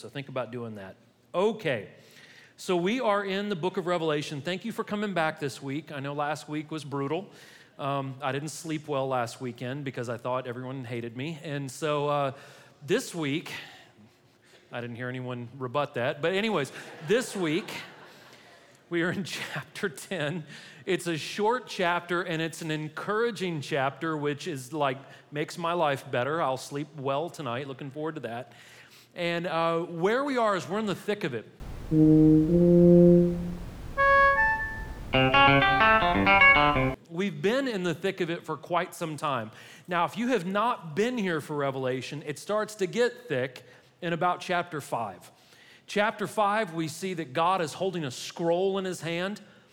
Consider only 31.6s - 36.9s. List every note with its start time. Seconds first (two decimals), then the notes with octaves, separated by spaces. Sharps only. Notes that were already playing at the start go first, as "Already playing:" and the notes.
31.92 D#3
32.49 F3
33.98 C#5
34.37 A5
35.14 C3
35.34 C#4
35.47 C#3
35.62 G4
35.80 A3
36.02 F3
36.15 G2
36.27 G3
36.41 C#5
36.56 D3
36.76 C3